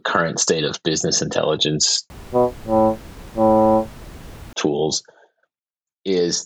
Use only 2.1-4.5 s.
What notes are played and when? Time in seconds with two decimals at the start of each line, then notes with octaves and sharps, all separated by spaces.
2.34 B2
2.68 A2
3.37 A2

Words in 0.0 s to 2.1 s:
current state of business intelligence